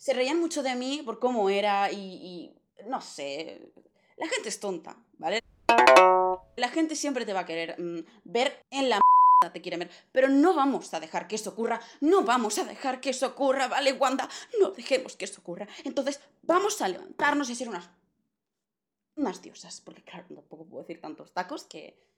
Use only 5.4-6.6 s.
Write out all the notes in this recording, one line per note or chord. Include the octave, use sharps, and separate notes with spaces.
A#3
B2
C3
F#3